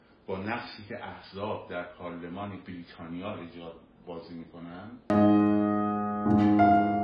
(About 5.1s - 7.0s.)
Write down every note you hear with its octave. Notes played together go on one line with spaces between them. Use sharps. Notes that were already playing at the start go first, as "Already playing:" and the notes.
Already playing: G#2 G#3 D#5
G#2 G#3
F5